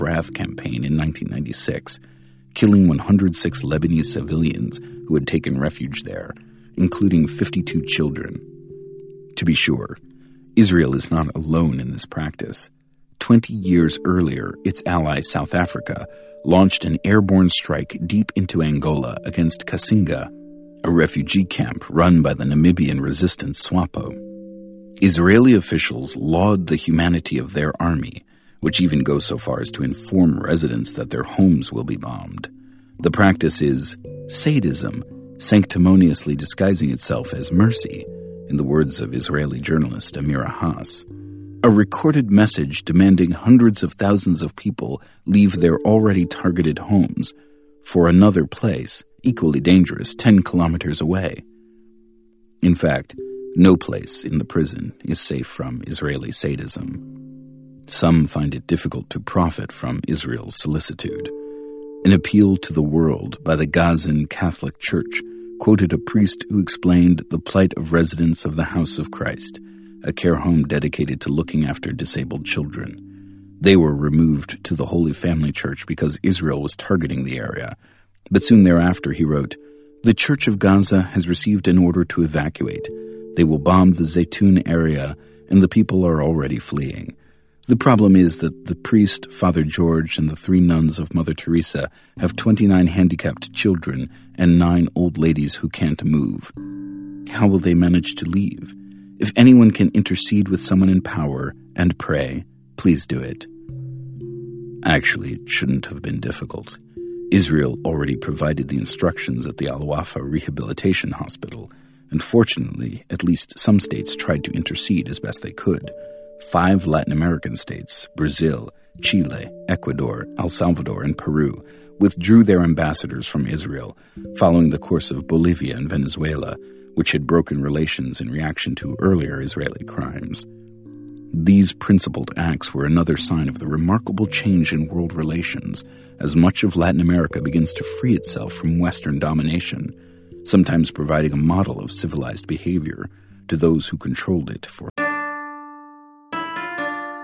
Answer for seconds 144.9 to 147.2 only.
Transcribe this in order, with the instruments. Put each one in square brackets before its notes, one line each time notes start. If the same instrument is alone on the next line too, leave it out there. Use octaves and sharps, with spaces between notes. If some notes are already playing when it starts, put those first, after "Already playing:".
[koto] D4
E4
F4
D4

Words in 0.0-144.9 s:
Wrath campaign in 1996, killing 106 Lebanese civilians who had taken refuge there, including 52 children. To be sure, Israel is not alone in this practice. 20 years earlier, its ally South Africa launched an airborne strike deep into Angola against Cassinga, a refugee camp run by the Namibian resistance SWAPO. Israeli officials laud the humanity of their army, which even goes so far as to inform residents that their homes will be bombed. The practice is sadism, sanctimoniously disguising itself as mercy, in the words of Israeli journalist Amira Hass a recorded message demanding hundreds of thousands of people leave their already targeted homes for another place, equally dangerous, 10 kilometers away. In fact, no place in the prison is safe from Israeli sadism. Some find it difficult to profit from Israel's solicitude. An appeal to the world by the Gazan Catholic Church quoted a priest who explained the plight of residents of the House of Christ a care home dedicated to looking after disabled children. They were removed to the Holy Family Church because Israel was targeting the area. But soon thereafter, he wrote, The Church of Gaza has received an order to evacuate. They will bomb the Zaytun area, and the people are already fleeing. The problem is that the priest, Father George, and the three nuns of Mother Teresa have 29 handicapped children and nine old ladies who can't move. How will they manage to leave? If anyone can intercede with someone in power and pray, please do it. Actually, it shouldn't have been difficult. Israel already provided the instructions at the Al Wafa Rehabilitation Hospital, and fortunately, at least some states tried to intercede as best they could. Five Latin American states, Brazil, Chile, Ecuador, El Salvador, and Peru, withdrew their ambassadors from Israel, following the course of Bolivia and Venezuela, which had broken relations in reaction to earlier Israeli crimes. These principled acts were another sign of the remarkable change in world relations as much of Latin America begins to free itself from Western domination, sometimes providing a model of civilized behavior to those who controlled it for